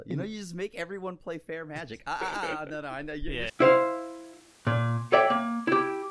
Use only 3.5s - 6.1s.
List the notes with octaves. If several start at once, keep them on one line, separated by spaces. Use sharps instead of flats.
E4 C5 F5
A#2
A4 C#5 D5 E5 G5
A#3
E4 G4